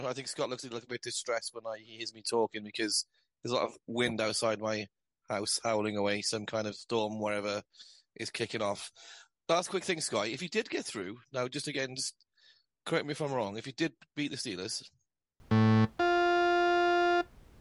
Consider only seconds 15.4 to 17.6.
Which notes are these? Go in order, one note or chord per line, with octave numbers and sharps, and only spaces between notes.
A2
F4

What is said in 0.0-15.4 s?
I think Scott looks a little bit distressed when I, he hears me talking because there's a lot of wind outside my house howling away. Some kind of storm, wherever, is kicking off. Last quick thing, Scott. If you did get through, now just again, just correct me if I'm wrong. If you did beat the Steelers,